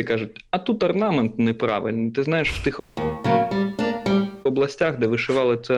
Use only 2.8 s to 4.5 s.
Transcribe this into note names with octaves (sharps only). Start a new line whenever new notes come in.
D#2
C#3 F#3 A#3
G3
A#3 D4
G3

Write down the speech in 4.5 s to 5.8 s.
областях, де вишивали цей